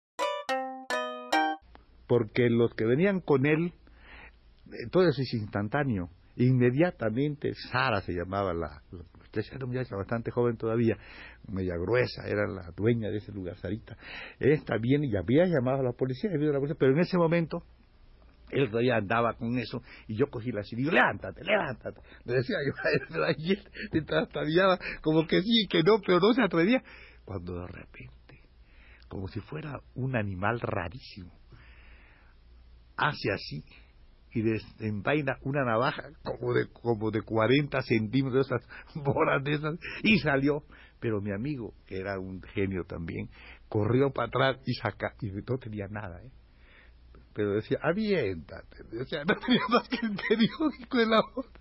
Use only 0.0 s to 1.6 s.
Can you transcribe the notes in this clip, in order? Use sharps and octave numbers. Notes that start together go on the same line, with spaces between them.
B4 C#5 D5
C4
B3 D#5
D#4 F#4 A#4 G5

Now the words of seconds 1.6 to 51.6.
porque los que venían con él, todo eso es instantáneo Inmediatamente, Sara se llamaba la, muchacha, era muchacha bastante joven todavía, media gruesa, era la dueña de ese lugar, Sarita. Esta bien y había llamado a la policía, la policía, pero en ese momento él todavía andaba con eso y yo cogí la silla y digo, levántate, levántate. Le decía yo, te trastabillaba como que sí, que no, pero no se atrevía. Cuando de repente, como si fuera un animal rarísimo, hace así y desenvaina una navaja como de como de 40 centímetros, esas bolas de esas, y salió. Pero mi amigo, que era un genio también, corrió para atrás y saca, y no tenía nada, ¿eh? Pero decía, aviéntate, decía, no tenía más que el periódico en la